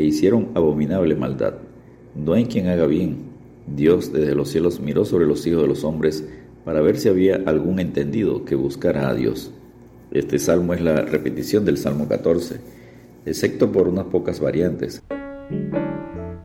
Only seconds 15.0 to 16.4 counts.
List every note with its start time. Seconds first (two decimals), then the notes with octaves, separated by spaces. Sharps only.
15.11 C#4 C#5
15.50 D3 F#3 G#3
15.72 E3 C#4 D4
16.14 F2 A4 E5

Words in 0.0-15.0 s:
hicieron abominable maldad. No hay quien haga bien. Dios desde los cielos miró sobre los hijos de los hombres para ver si había algún entendido que buscara a Dios. Este salmo es la repetición del Salmo 14, excepto por unas pocas variantes,